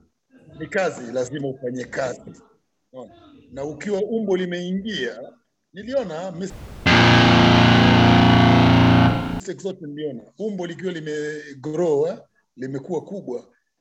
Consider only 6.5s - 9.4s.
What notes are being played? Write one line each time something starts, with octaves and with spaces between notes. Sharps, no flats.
F2 A#2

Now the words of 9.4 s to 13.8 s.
zote niliona. Umbo likiwa limegrow eh, limekuwa kubwa.